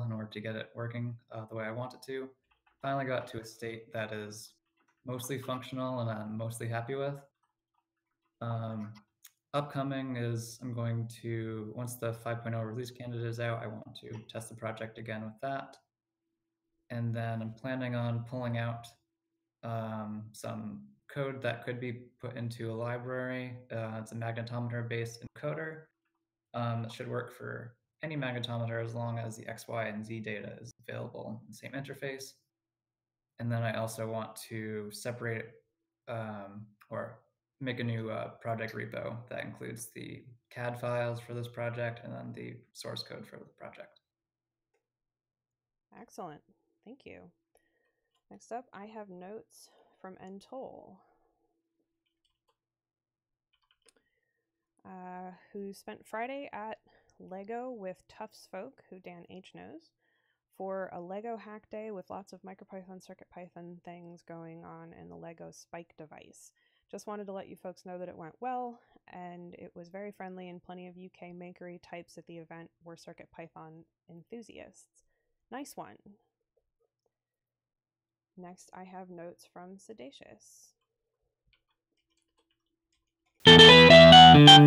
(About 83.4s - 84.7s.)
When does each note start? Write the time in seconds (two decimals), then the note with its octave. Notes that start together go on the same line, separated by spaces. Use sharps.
83.47 E2 A4
83.59 A4
83.69 B4
83.90 E2 E5
84.12 F#5
84.34 D3
84.47 G5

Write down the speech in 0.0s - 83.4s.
in order to get it working uh, the way I want it to. Finally got to a state that is mostly functional and I'm mostly happy with. Um, upcoming is I'm going to, once the 5.0 release candidate is out, I want to test the project again with that. And then I'm planning on pulling out um, some code that could be put into a library. Uh, it's a magnetometer based encoder um, that should work for any magnetometer as long as the X, Y, and Z data is available in the same interface. And then I also want to separate um, or make a new uh, project repo that includes the CAD files for this project and then the source code for the project. Excellent. Thank you. Next up, I have notes from ntoll, uh, who spent Friday at Lego with Tufts Folk, who Dan H knows, for a Lego hack day with lots of MicroPython, CircuitPython things going on in the Lego Spike device. Just wanted to let you folks know that it went well and it was very friendly and plenty of UK makery types at the event were CircuitPython enthusiasts. Nice one. Next, I have notes from siddacious.